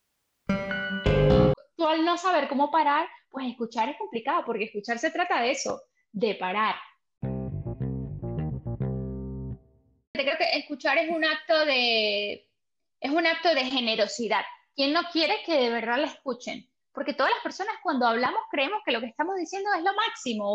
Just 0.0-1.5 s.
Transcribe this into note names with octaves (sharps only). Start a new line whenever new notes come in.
G3
F#6
G1 D3 G#4 C5
B1